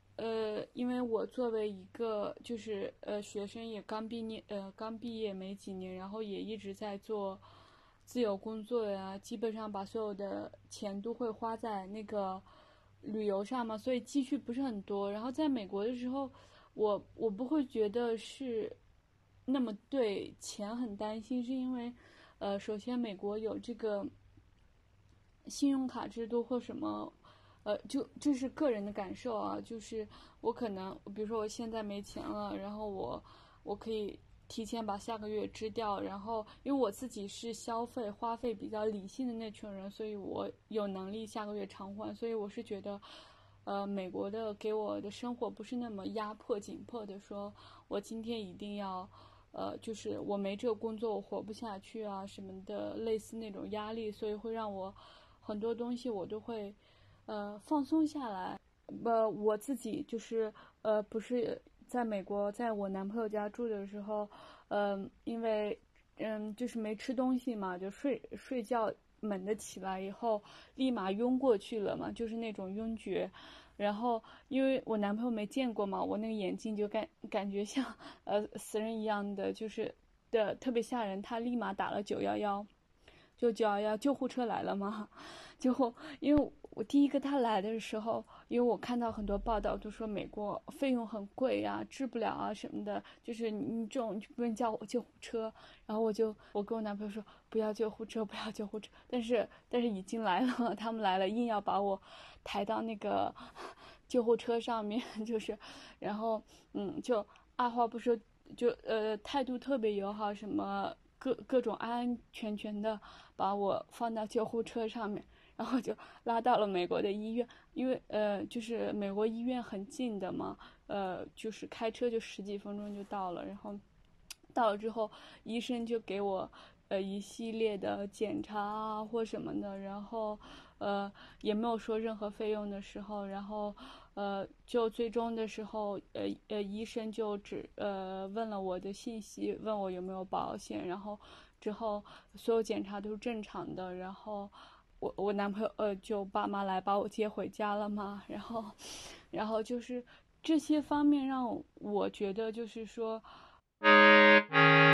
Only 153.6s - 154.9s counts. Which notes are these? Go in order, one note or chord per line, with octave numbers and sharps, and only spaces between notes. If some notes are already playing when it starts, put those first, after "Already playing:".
G#3 D#4 G#4 C#5
D#3 C#4 G#4 C#5